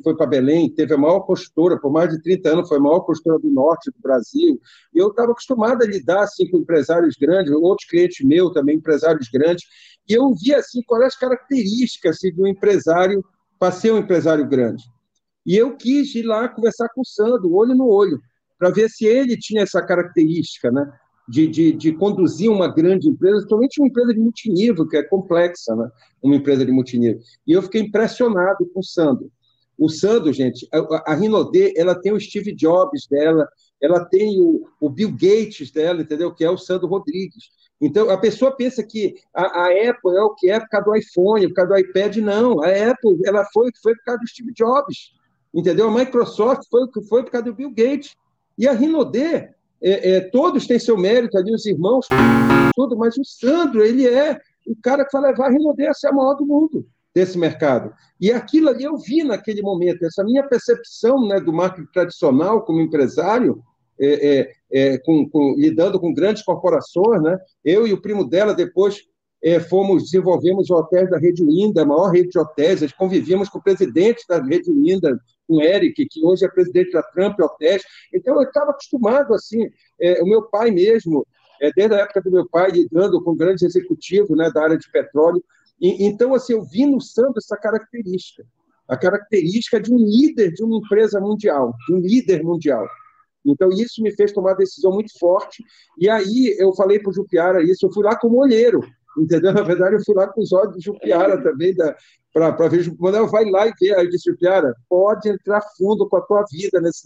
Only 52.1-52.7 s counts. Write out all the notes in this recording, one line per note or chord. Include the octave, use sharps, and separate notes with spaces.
C3
A#2 C#3
C#3 F3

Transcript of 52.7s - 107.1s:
tudo, mas o Sandro, ele é o cara que vai levar a a ser a maior do mundo desse mercado. E aquilo ali eu vi naquele momento, essa minha percepção né, do marketing tradicional como empresário, é, é, é, com, com, lidando com grandes corporações, né? eu e o primo dela depois é, fomos, desenvolvemos hotel da Rede Linda, a maior rede de hotéis, convivíamos com o presidente da Rede Linda, com o Eric, que hoje é presidente da Trump Hotéis. Então, eu estava acostumado, assim, é, o meu pai mesmo, é, desde a época do meu pai, lidando com grandes executivos né, da área de petróleo. E, então, assim, eu vi no Sandro essa característica, a característica de um líder de uma empresa mundial, de um líder mundial. Então, isso me fez tomar uma decisão muito forte. E aí, eu falei para o Jupiara isso, eu fui lá como olheiro entendeu? Na verdade, eu fui lá com os olhos de Jupiara também, para ver, Manuel, vai lá e vê. Aí eu disse, Jupiara, pode entrar fundo com a tua vida nesse